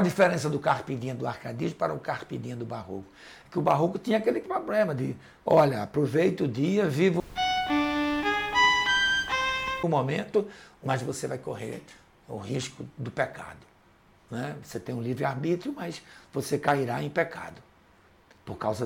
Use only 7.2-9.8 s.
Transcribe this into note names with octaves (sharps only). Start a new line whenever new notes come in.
F#5
D4
G#4
B5
G6
C5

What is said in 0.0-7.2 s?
diferença do carpidinho do arcadismo para o carpidinho do barroco? Que o barroco tinha aquele problema de, olha, aproveita o dia, viva